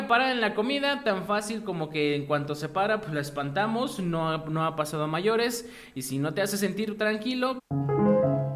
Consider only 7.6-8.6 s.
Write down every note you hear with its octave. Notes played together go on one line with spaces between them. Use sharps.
C#3
G#4
E3 G#3
C5
C#3 E5